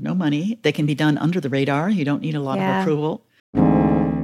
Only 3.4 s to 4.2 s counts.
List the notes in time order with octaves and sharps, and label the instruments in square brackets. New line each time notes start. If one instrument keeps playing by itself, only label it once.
[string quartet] D2 [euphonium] G#2 [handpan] E3 C4 D4